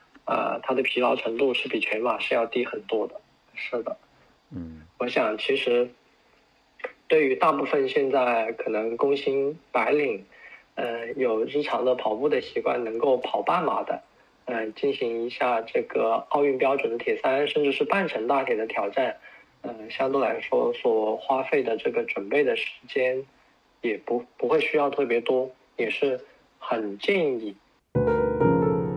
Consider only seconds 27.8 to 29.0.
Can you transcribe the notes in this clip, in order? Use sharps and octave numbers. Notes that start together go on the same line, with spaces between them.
D2 B4
A#4
B4
C#3 F3 A#4
A4